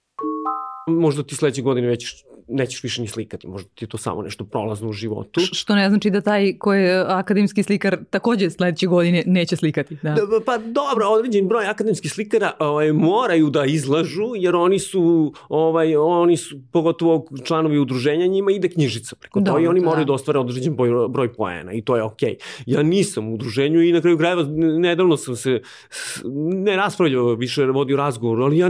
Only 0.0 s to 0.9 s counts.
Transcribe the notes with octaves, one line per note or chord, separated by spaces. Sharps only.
D#4 A4 C#6
G5 C6 D#6 E6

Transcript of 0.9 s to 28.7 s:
možda ti sledeće godine već nećeš više ni slikati, možda ti je to samo nešto prolazno u životu. Što ne znači da taj koji je akademski slikar takođe sledeće godine neće slikati. Da. da pa dobro, određen broj akademskih slikara ovaj, moraju da izlažu, jer oni su, ovaj, oni su, pogotovo članovi udruženja, njima ide knjižica preko to i oni da. moraju da ostvare određen broj, broj poena i to je okej. Okay. Ja nisam u udruženju i na kraju krajeva nedavno sam se, ne raspravljao, više vodio razgovor, ali ja